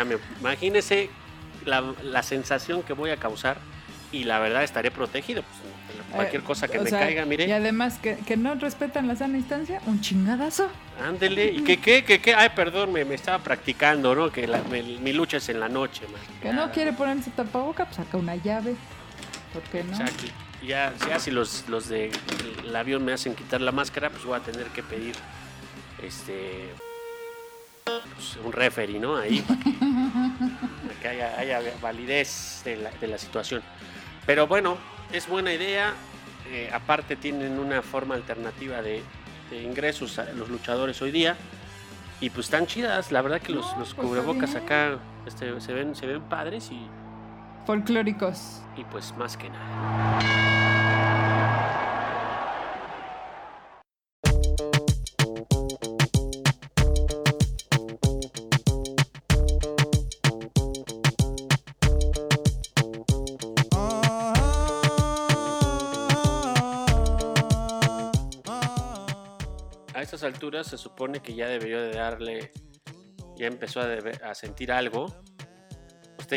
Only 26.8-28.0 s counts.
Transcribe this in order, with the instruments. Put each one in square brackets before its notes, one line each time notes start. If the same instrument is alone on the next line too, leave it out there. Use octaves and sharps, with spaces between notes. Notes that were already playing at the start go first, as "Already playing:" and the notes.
Already playing: [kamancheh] A#4
[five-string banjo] A#3